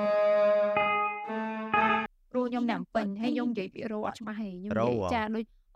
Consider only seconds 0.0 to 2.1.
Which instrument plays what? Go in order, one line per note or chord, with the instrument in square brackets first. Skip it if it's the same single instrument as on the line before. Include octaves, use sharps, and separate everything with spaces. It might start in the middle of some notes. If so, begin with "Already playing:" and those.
Already playing: [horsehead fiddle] G#3
[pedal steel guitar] G#4
[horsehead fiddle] A3
[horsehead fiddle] A3 [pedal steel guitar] G#4
[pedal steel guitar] A4
G#4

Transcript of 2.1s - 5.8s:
ព្រោះខ្ញុំអ្នកពេញហើយខ្ញុំនិយាយពាក្យរោអត់ច្បាស់ទេខ្ញុំនិយាយចាដូច